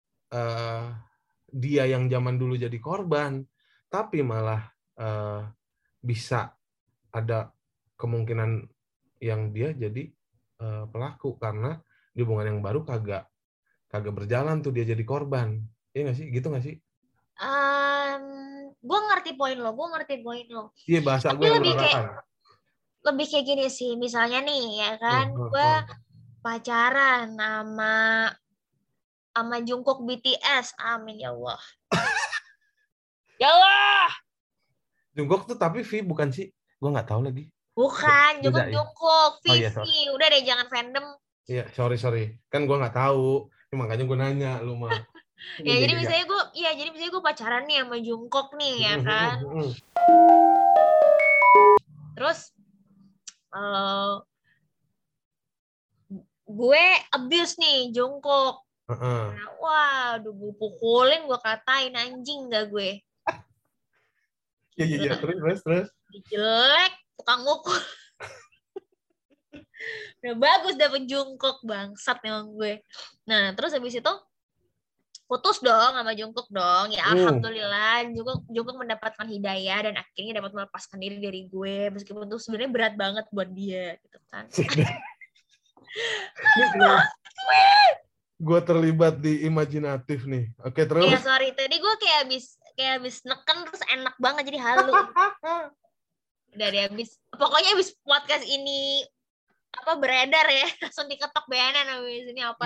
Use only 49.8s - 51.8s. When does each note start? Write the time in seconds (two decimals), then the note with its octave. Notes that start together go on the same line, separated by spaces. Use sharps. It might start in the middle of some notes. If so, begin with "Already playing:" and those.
49.96 F5
50.08 E4
50.29 G5
50.55 F5
50.76 D#5
51.02 D5
51.19 C#7
51.42 B5
51.55 G#4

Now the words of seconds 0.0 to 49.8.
uh, dia yang zaman dulu jadi korban, tapi malah uh, bisa ada kemungkinan yang dia jadi uh, pelaku karena di hubungan yang baru kagak kagak berjalan tuh dia jadi korban. Iya nggak sih? Gitu nggak sih? gue ngerti poin lo, gue ngerti poin lo. Iya bahasa Tapi gue lebih kayak-. Lebih kayak gini sih, misalnya nih ya kan, Hmm, hmm, gue hmm. pacaran sama sama Jungkook BTS, amin ya Allah. ya Allah, Jungkook tuh tapi V bukan sih? Gue nggak tahu lagi. Bukan Jungkook ya? Jungkook, Oh iya, udah deh jangan fandom. Iya, sorry sorry. Kan gue nggak tahu. Ya, makanya gue nanya lu mah. Ya jadi misalnya gue, iya jadi misalnya gue pacaran nih sama Jungkook nih ya kan,